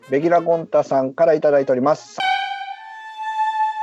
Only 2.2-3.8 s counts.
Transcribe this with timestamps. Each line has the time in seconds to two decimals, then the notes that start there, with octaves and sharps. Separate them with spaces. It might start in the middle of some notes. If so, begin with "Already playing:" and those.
Already playing: G5
2.74 A5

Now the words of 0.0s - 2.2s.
ベギラゴンタさんからいただいております。